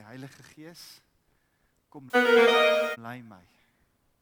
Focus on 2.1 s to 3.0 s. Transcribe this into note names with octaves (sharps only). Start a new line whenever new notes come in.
B3
A#4
A#3
D#5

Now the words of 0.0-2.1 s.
Heilige Gees, kom